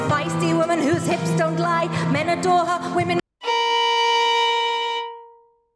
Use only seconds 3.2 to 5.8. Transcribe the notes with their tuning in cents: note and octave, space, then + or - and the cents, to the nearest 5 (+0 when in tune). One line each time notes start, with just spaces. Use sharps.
A#4 +0 B5 +0